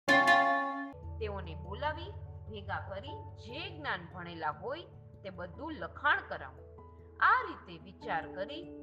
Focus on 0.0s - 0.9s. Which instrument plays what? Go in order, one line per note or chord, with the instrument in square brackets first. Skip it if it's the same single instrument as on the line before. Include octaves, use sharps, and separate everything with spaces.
[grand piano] C#4 [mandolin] F4
[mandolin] F4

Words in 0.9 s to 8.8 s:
તેઓને બોલાવી, ભેગા કરી જે જ્ઞાન ભણેલા હોય તે બધું લખાણ કરાવું. આ રીતે વિચાર કરી